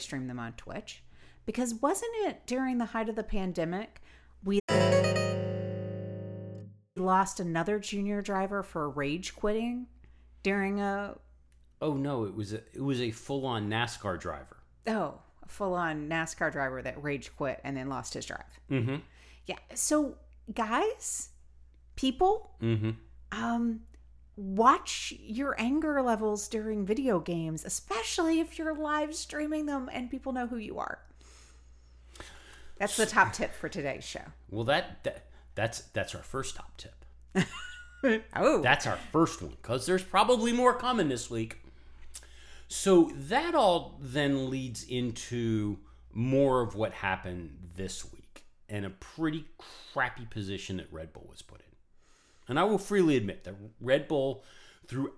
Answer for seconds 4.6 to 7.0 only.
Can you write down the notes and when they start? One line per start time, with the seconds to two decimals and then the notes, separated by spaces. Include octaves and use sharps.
4.69 G#2 D#3 F#3 E4
4.80 E4
4.92 C#5
5.04 D#5
5.16 D#5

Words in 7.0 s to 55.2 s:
lost another junior driver for rage quitting during a Oh no, it was a, it was a full on NASCAR driver. oh a full on NASCAR driver that rage quit and then lost his drive. Mm-hmm. Yeah. So guys, people, Mm-hmm. um watch your anger levels during video games especially if you're live streaming them and people know who you are that's the top tip for today's show Well, that, that that's that's our first top tip. oh That's our first one because there's probably more coming this week. So that all then leads into more of what happened this week and a pretty crappy position that Red Bull was put in. And I will freely admit that Red Bull, through